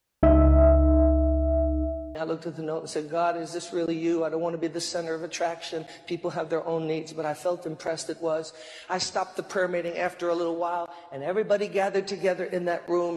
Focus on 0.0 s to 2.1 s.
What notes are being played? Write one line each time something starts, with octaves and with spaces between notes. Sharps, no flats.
C#2 D#4 E5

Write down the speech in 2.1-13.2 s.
I looked at the note and said, God, is this really you? I don't want to be the center of attraction. People have their own needs, but I felt impressed it was. I stopped the prayer meeting after a little while and everybody gathered together in that room,